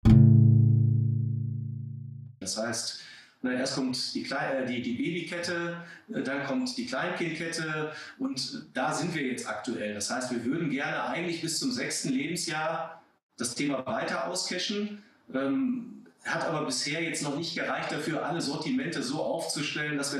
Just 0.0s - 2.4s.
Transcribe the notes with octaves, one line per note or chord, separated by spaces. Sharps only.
A2 C#3